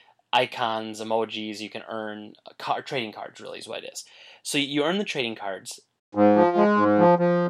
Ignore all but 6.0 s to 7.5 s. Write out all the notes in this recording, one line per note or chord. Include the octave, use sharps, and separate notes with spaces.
G#2
F3
G#3
G#2
F3
F3